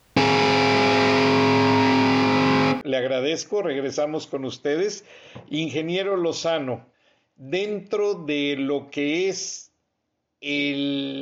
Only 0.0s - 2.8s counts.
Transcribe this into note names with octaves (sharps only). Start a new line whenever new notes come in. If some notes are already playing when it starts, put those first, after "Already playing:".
C4 G#4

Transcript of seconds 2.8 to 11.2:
Le agradezco. Regresamos con ustedes. Ingeniero Lozano, dentro de lo que es